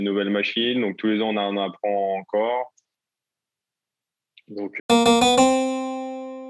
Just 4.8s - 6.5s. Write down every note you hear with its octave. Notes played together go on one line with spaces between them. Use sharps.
A#3
A#3
B3
C4